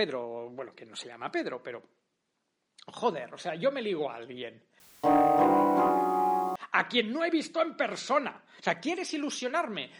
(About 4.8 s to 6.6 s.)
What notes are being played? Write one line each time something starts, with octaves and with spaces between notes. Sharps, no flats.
D3 D#3 D#4
E3 G3 F#4 C5
F#3 C#4 F4 G#4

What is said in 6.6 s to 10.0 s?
a quien no he visto en persona. O sea, ¿quieres ilusionarme?